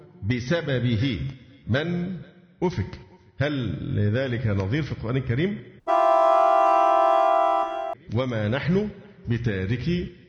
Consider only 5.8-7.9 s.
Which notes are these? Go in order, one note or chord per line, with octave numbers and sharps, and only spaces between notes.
E4 F4 G4 E5